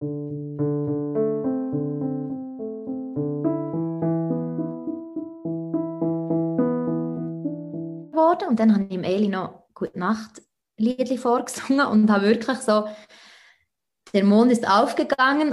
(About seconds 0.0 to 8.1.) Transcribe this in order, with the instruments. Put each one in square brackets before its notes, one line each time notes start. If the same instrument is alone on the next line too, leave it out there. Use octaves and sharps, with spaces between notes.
[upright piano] D3
D3
D3
D3
A3
C4
D3
C4
C4
A3
C4
D3
E4
E3
E3
B3
E4
E4
E4
E3
E4
E3
E3
B3
E3
E3
D4
E3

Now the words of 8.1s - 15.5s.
geworden und dann habe ich dem Eli noch «Gute Nacht» Liedli vorgesungen und habe wirklich so der Mond ist aufgegangen